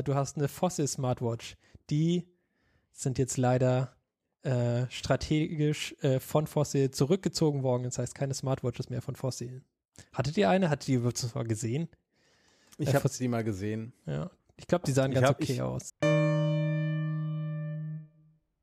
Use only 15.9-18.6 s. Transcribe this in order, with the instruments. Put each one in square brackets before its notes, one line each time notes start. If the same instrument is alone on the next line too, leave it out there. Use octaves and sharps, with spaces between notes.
[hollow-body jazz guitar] D#3 [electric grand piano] D5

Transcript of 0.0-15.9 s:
du hast eine Fossil Smartwatch. Die sind jetzt leider äh, strategisch äh, von Fossil zurückgezogen worden. Das heißt, keine Smartwatches mehr von Fossil. Hattet ihr eine? Hattet ihr überhaupt mal gesehen? Ich Äh, habe sie mal gesehen. Ja. Ich glaube, die sahen Ich ganz hab- okay ich- aus.